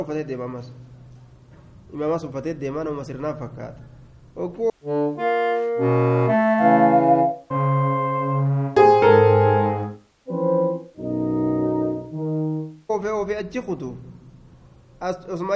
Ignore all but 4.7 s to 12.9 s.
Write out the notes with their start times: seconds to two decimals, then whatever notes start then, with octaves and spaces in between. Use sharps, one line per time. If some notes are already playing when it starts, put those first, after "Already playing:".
4.84 D3
5.17 A#3 F4
5.78 B2 C#4
6.28 A3 E5
6.59 C#3 E3 F5
7.51 C#3 C5
8.76 A2 C4 G#4
9.02 G#2 A4 A#4
10.29 E3 F3 C4 C#4 B4 C5
10.97 B1 F#2 D#4
12.12 D#3